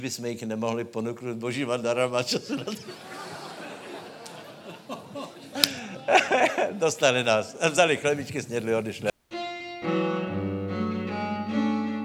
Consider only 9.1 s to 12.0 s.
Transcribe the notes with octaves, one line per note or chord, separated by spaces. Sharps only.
F4
E3 F#3 G#3
G2
F#3 A3
G#3
A3 C#4 D4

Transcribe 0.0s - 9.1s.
bychom jich nemohli ponuknout božíma darama, čo se na to... Dostali nás. Vzali chlebičky, snědli, odešli